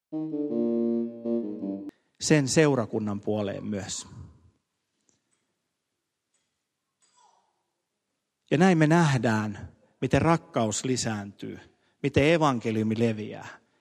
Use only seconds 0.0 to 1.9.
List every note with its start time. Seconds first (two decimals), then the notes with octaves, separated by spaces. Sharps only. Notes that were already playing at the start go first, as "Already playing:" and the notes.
0.12 D#3
0.31 D3
0.50 A#2
1.24 A#2
1.43 G#2
1.61 G2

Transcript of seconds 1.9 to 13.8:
sen seurakunnan puoleen myös. Ja näin me nähdään, miten rakkaus lisääntyy, miten evankeliumi leviää.